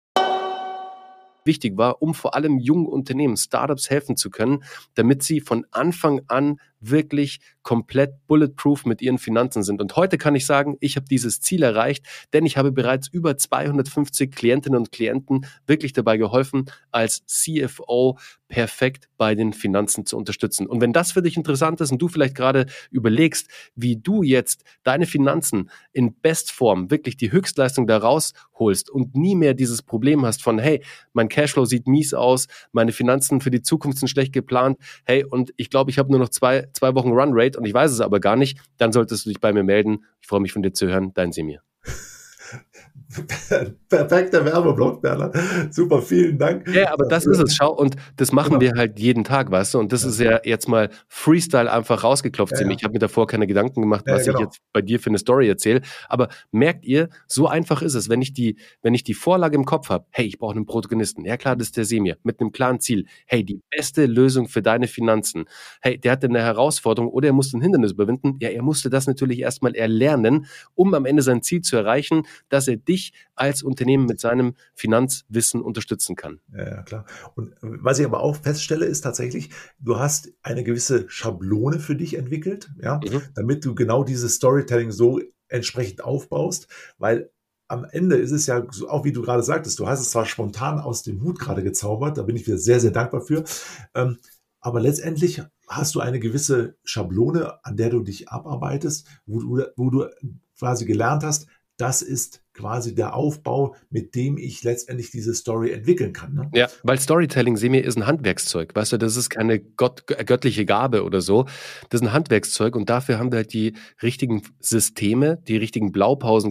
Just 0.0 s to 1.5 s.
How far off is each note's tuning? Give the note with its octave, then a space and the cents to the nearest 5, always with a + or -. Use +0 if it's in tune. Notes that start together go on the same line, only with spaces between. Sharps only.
F#4 +35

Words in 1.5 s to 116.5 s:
wichtig war, um vor allem jungen Unternehmen, Startups helfen zu können, damit sie von Anfang an wirklich komplett bulletproof mit ihren Finanzen sind. Und heute kann ich sagen, ich habe dieses Ziel erreicht, denn ich habe bereits über 250 Klientinnen und Klienten wirklich dabei geholfen, als CFO perfekt bei den Finanzen zu unterstützen. Und wenn das für dich interessant ist und du vielleicht gerade überlegst, wie du jetzt deine Finanzen in Bestform wirklich die Höchstleistung daraus holst und nie mehr dieses Problem hast von, hey, mein Cashflow sieht mies aus, meine Finanzen für die Zukunft sind schlecht geplant, hey, und ich glaube, ich habe nur noch zwei, zwei Wochen Runrate und ich weiß es aber gar nicht, dann solltest du dich bei mir melden. Ich freue mich von dir zu hören. Dein Semir. Perfekter Werbeblock, Bernhard. Super, vielen Dank. Ja, aber das ist es. Schau, und das machen genau. wir halt jeden Tag, weißt du? Und das ja. ist ja jetzt mal Freestyle einfach rausgeklopft. Ja, ja. Ich habe mir davor keine Gedanken gemacht, was genau. ich jetzt bei dir für eine Story erzähle. Aber merkt ihr, so einfach ist es, wenn ich die, wenn ich die Vorlage im Kopf habe, hey, ich brauche einen Protagonisten. Ja klar, das ist der Semir. Mit einem klaren Ziel. Hey, die beste Lösung für deine Finanzen. Hey, der hatte eine Herausforderung oder er musste ein Hindernis überwinden. Ja, er musste das natürlich erstmal erlernen, um am Ende sein Ziel zu erreichen, dass er dich als Unternehmen mit seinem Finanzwissen unterstützen kann. Ja, klar. Und was ich aber auch feststelle, ist tatsächlich, du hast eine gewisse Schablone für dich entwickelt, ja, mhm. damit du genau dieses Storytelling so entsprechend aufbaust, weil am Ende ist es ja, auch wie du gerade sagtest, du hast es zwar spontan aus dem Hut gerade gezaubert, da bin ich wieder sehr, sehr dankbar für, ähm, aber letztendlich hast du eine gewisse Schablone, an der du dich abarbeitest, wo du, wo du quasi gelernt hast, das ist quasi der Aufbau, mit dem ich letztendlich diese Story entwickeln kann. Ne? Ja, weil Storytelling, wir, ist ein Handwerkszeug. Weißt du, das ist keine Gott, göttliche Gabe oder so. Das ist ein Handwerkszeug und dafür haben wir halt die richtigen Systeme, die richtigen Blaupausen